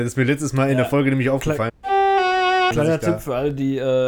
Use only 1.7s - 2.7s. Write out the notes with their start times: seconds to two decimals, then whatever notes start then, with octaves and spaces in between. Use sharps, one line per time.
1.86 G4
2.18 F#4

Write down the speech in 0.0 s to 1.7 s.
Das ist mir letztes Mal in Ja. der Folge nämlich aufgefallen.